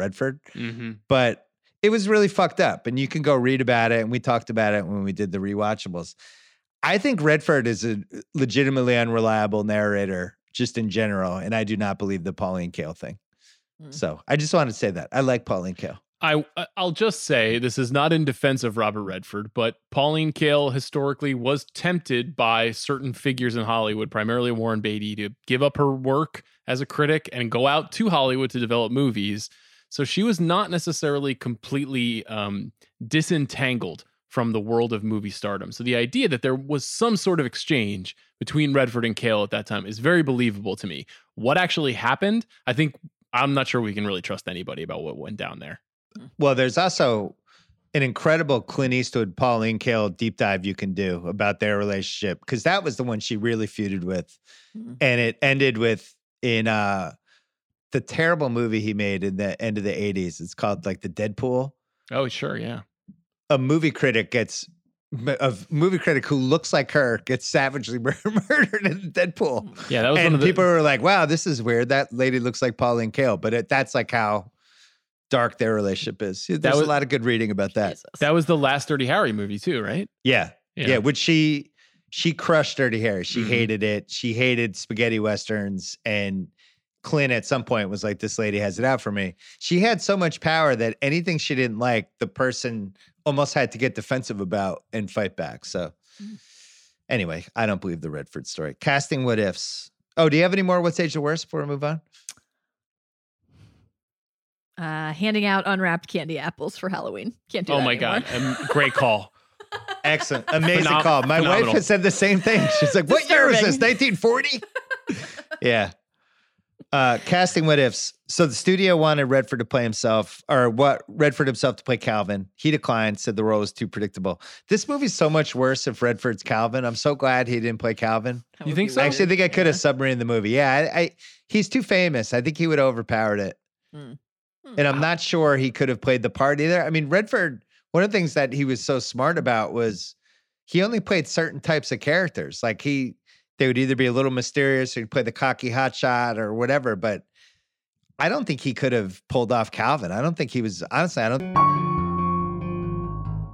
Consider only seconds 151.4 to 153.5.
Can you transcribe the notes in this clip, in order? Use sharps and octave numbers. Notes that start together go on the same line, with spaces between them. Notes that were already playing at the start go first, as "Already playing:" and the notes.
Already playing: F#3
D3 C#6
F3
F2
F3
G1
F3
G#1
G#1
G#1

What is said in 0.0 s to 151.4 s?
Redford. Mm-hmm. But it was really fucked up. And you can go read about it. And we talked about it when we did the rewatchables. I think Redford is a legitimately unreliable narrator just in general. And I do not believe the Pauline Kael thing. So I just want to say that. I like Pauline Kael. I I'll just say this is not in defense of Robert Redford, but Pauline Kael historically was tempted by certain figures in Hollywood, primarily Warren Beatty, to give up her work as a critic and go out to Hollywood to develop movies. So she was not necessarily completely um, disentangled from the world of movie stardom. So the idea that there was some sort of exchange between Redford and Kael at that time is very believable to me. What actually happened, I think I'm not sure we can really trust anybody about what went down there. Well, there's also an incredible Clint Eastwood, Pauline Kael deep dive you can do about their relationship because that was the one she really feuded with, and it ended with in uh the terrible movie he made in the end of the '80s. It's called like the Dead Pool. Oh, sure, yeah. A movie critic gets a movie critic who looks like her gets savagely murdered in Dead Pool. Yeah, that was and one of the people were like, "Wow, this is weird. That lady looks like Pauline Kael," but it, that's like how dark their relationship is. There's was- a lot of good reading about that. That was the last Dirty Harry movie too, right? Yeah. Yeah. yeah. which she she crushed Dirty Harry. She Mhm. hated it. She hated spaghetti westerns and Clint at some point was like, This lady has it out for me. She had so much power that anything she didn't like, the person almost had to get defensive about and fight back. So anyway, I don't believe the Redford story. Casting what ifs. Oh, do you have any more what's age the worst before we move on? Uh, handing out unwrapped candy apples for Halloween. Can't do Oh that my anymore. god, um, great call. Excellent. Amazing Phenom- call. My wife phenomenal. has said the same thing. She's like, what year was this? Disturbing. 1940? yeah. Uh, casting what ifs. So the studio wanted Redford to play himself, or what Redford himself to play Calvin. He declined, said the role was too predictable. This movie's so much worse if Redford's Calvin. I'm so glad he didn't play Calvin. You think so? I actually think I could have submarined the movie. Yeah, I, I he's too famous. I think he would have overpowered it. Mm. And I'm not sure he could have played the part either. I mean, Redford, one of the things that he was so smart about was he only played certain types of characters. Like he, they would either be a little mysterious or he'd play the cocky hotshot or whatever. But I don't think he could have pulled off Calvin. I don't think he was, honestly, I don't